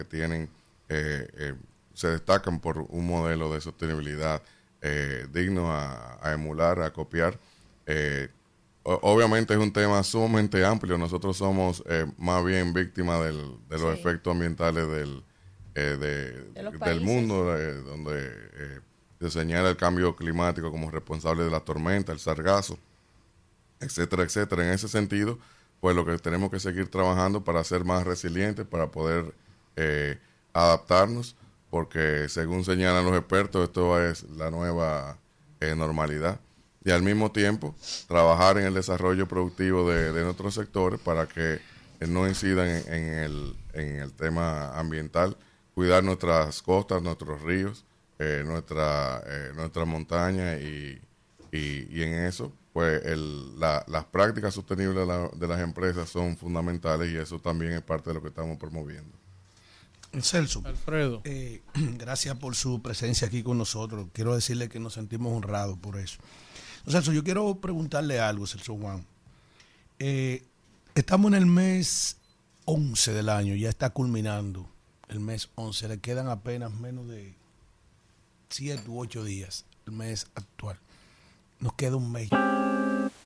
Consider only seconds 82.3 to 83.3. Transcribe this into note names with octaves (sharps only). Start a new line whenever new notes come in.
G#3 C4 C#4 E4 G4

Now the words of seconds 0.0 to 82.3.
tienen se destacan por un modelo de sostenibilidad eh, digno a, a, emular, a copiar. Eh, obviamente es un tema sumamente amplio. Nosotros somos eh, más bien víctimas del, de los sí. efectos ambientales del, eh, de, de del mundo, donde se señala el cambio climático como responsable de la tormenta, el sargazo, etcétera, etcétera. En ese sentido, pues lo que tenemos que seguir trabajando para ser más resilientes, para poder adaptarnos porque según señalan los expertos, esto es la nueva eh, normalidad. Y al mismo tiempo, trabajar en el desarrollo productivo de, nuestros sectores para que eh, no incidan en, en, el, en el tema ambiental, cuidar nuestras costas, nuestros ríos, eh, nuestra, eh, nuestra montaña y, y, y, en eso, pues el, la, las prácticas sostenibles de, la, de las empresas son fundamentales y eso también es parte de lo que estamos promoviendo. Celso. Alfredo. Eh, gracias por su presencia aquí con nosotros. Quiero decirle que nos sentimos honrados por eso. Celso, yo quiero preguntarle algo, Celso Juan. Eh, estamos en el mes 11 del año, ya está culminando el mes 11. Le quedan apenas menos de 7 u 8 días, el mes actual. Nos queda un mes